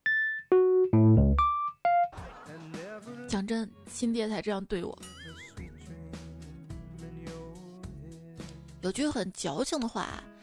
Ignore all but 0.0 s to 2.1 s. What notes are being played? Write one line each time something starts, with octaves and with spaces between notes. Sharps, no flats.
A6
F#4
A2
C#2
D6
F5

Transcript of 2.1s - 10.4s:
讲真，亲爹才这样对我。有句很矫情的话，